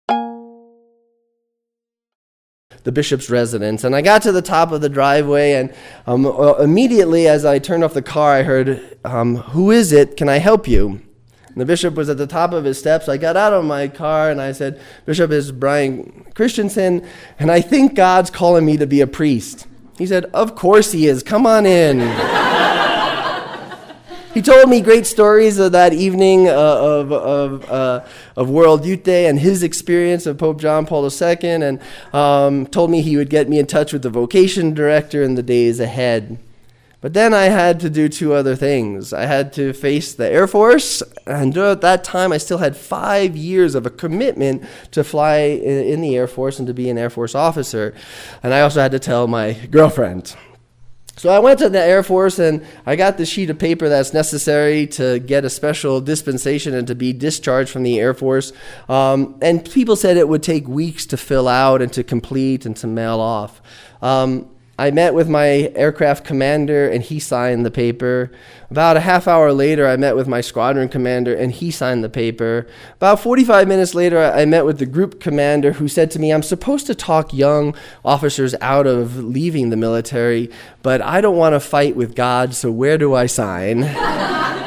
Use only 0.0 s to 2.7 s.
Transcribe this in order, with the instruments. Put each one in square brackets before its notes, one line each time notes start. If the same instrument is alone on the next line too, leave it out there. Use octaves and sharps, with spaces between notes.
[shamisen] A#3 G#5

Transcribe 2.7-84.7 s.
the bishop's residence. And I got to the top of the driveway, and um, uh, immediately as I turned off the car, I heard, um, Who is it? Can I help you? And the bishop was at the top of his steps. I got out of my car and I said, Bishop is Brian Christensen, and I think God's calling me to be a priest. He said, Of course he is. Come on in. He told me great stories of that evening uh, of, of, uh, of World Youth Day and his experience of Pope John Paul II, and um, told me he would get me in touch with the vocation director in the days ahead. But then I had to do two other things. I had to face the Air Force, and at that time I still had five years of a commitment to fly in the Air Force and to be an Air Force officer. And I also had to tell my girlfriend. So I went to the Air Force and I got the sheet of paper that's necessary to get a special dispensation and to be discharged from the Air Force. Um, and people said it would take weeks to fill out and to complete and to mail off. Um, I met with my aircraft commander and he signed the paper. About a half hour later, I met with my squadron commander and he signed the paper. About 45 minutes later, I met with the group commander who said to me, I'm supposed to talk young officers out of leaving the military, but I don't want to fight with God, so where do I sign?